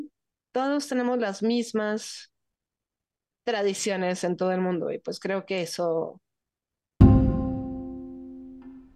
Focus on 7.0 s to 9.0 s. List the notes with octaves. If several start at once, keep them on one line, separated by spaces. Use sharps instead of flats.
C4 F4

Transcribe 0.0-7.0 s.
todos tenemos las mismas tradiciones en todo el mundo y pues creo que eso